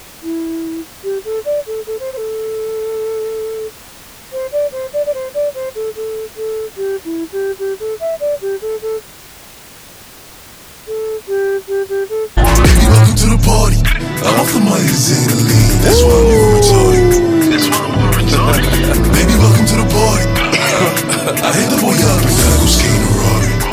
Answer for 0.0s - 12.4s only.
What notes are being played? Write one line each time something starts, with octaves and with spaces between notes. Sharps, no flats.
E4
G4
A4
D5
A4
A4
C5
C5
A4
C5
D5
C5
D5
D5
C5
D5
C5
A4
A4
A4
G4
E4
G4
G4
A4
E5
D5
G4
A4
A4
A4
G4
G4
G4
A4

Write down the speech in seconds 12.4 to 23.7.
Baby, welcome to the party. I'm off the Myers and the lean. That's why I'm retarded. That's why I'm retarded. Baby, welcome to the party. I hit the boy up and gotta go skate in a Rari.